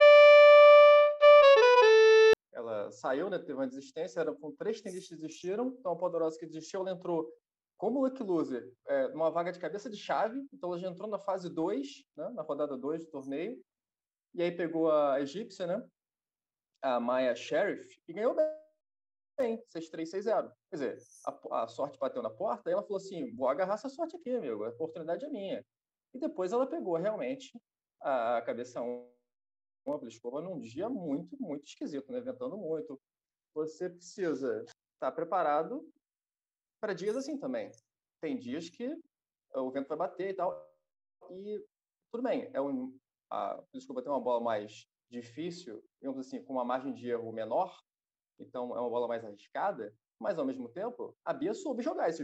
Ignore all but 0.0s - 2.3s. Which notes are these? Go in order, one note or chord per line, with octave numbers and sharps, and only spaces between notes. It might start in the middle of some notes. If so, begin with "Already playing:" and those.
Already playing: D5
D5
C#5
A4
B4
B4
A4